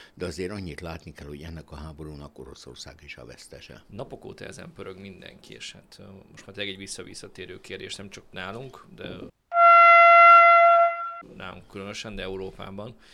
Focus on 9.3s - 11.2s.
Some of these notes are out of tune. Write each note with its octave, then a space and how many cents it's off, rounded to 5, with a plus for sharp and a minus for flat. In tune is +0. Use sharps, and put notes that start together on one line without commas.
F5 -40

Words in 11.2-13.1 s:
nálunk különösen, de Európában,